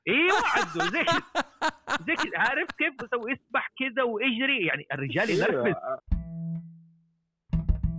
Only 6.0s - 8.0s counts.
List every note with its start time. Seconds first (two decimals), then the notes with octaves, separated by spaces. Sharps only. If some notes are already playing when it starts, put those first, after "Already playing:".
6.12 E3
7.53 E3
7.69 D#3
7.83 E3